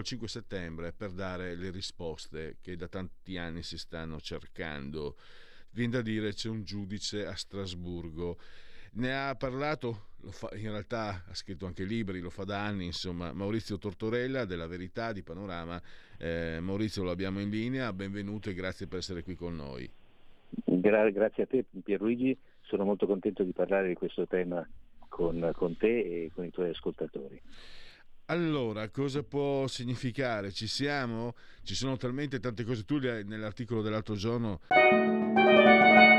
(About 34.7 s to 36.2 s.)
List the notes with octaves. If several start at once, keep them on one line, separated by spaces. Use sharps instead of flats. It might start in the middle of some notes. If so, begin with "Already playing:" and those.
F#5
F#4 D#5
A3
A3
A3
F#4 G5
D#5
A3 D5
A3 F#5
A3 F#5
D#5
A3 F#5